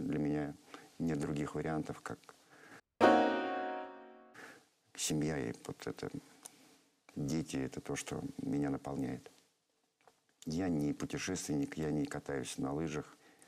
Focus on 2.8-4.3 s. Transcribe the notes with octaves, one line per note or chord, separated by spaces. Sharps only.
A#3 C4 C#4 D#4 F#4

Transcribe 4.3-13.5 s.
семья и вот это дети. Это то, что меня наполняет. Я не путешественник, я не катаюсь на лыжах.